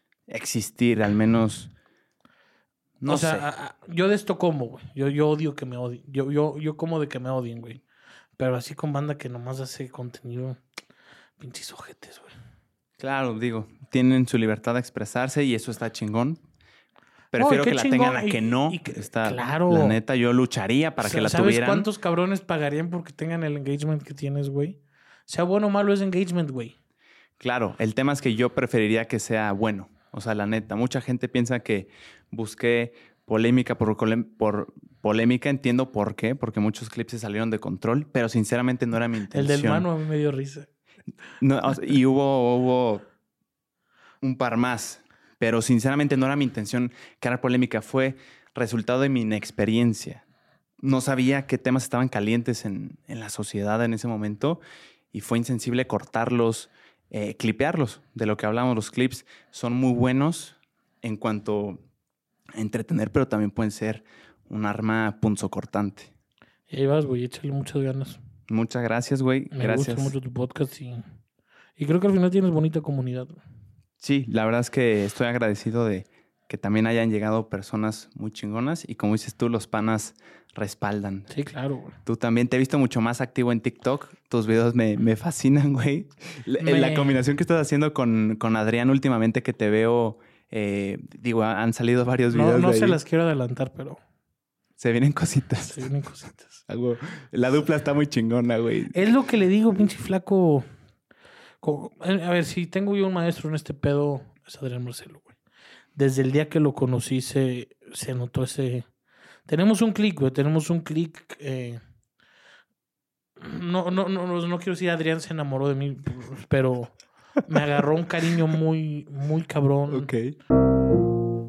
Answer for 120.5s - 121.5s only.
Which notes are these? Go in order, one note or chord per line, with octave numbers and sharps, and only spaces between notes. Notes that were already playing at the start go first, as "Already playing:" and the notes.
Already playing: C2
A#2 F3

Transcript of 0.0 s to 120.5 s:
existir, al menos. No o sea, sé. a- a- yo de esto como, güey. Yo, yo odio que me odien. Yo, yo, yo como de que me odien, güey. Pero así con banda que nomás hace contenido, pinches ojetes, güey. Claro, digo, tienen su libertad de expresarse y eso está chingón. Prefiero No, que la chingón, tengan a y- que no. y que- está, claro. La neta, yo lucharía para que la ¿Sabes tuvieran. cuántos cabrones pagarían porque tengan el engagement que tienes, güey? Sea bueno o malo es engagement, güey. Claro, el tema es que yo preferiría que sea bueno. O sea, la neta, mucha gente piensa que busqué polémica por, polémica. Entiendo por qué, porque muchos clips se salieron de control, pero sinceramente no era mi El intención. del mano a mí me dio risa. No, o sea, y hubo, hubo un par más, pero sinceramente no era mi intención crear polémica, fue resultado de mi inexperiencia. No sabía qué temas estaban calientes en, en la sociedad en ese momento y fue insensible cortarlos, eh, clipearlos. De lo que hablamos, los clips son muy buenos en cuanto a entretener, pero también pueden ser un arma punzocortante. Y ahí vas, güey, échale muchas ganas. Muchas gracias, güey. Me Gracias. gusta mucho tu podcast y, y creo que al final tienes bonita comunidad. Sí, la verdad es que estoy agradecido de que también hayan llegado personas muy chingonas y como dices tú, los panas respaldan. Sí, claro, güey. Tú también te he visto mucho más activo en TikTok. Tus videos me, me fascinan, güey. La, Me- la combinación que estás haciendo con, con Adrián últimamente que te veo, eh, digo, han salido varios No, videos. no de se ahí. las quiero adelantar, pero Se vienen cositas. se vienen cositas. Algo- La dupla está muy chingona, güey. Es lo que le digo, pinche flaco. Co- eh, A ver, si tengo yo un maestro en este pedo, es Adrián Marcelo, güey. Desde el día que lo conocí se, se notó ese... Tenemos un clic, güey. Tenemos un clic... eh, No, no, no, no, no quiero decir Adrián se enamoró de mí, pero me agarró un cariño muy, muy cabrón.